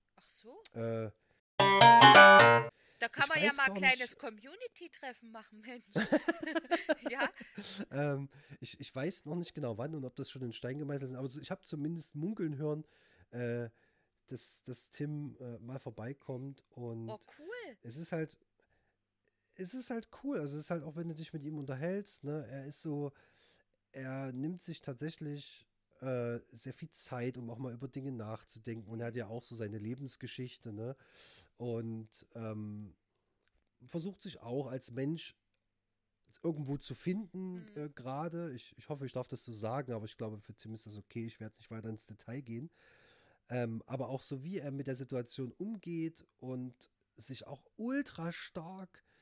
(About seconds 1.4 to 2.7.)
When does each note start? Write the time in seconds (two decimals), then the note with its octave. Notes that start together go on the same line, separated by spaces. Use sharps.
1.60 G3
1.81 A#3
2.01 C4 F#4 G#4
2.14 G3 D5 F#5 G#5
2.39 A#2